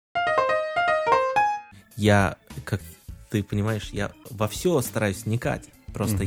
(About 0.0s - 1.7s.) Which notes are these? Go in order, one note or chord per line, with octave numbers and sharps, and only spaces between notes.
F5
D#5
C5
D#5
F5
D#5
A#4
C5
G#5